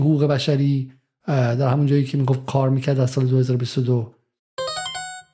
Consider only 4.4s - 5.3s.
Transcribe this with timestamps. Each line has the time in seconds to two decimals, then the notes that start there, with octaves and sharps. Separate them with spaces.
4.58 C5
4.67 D#5
4.77 F#5
4.86 C6
4.95 F#5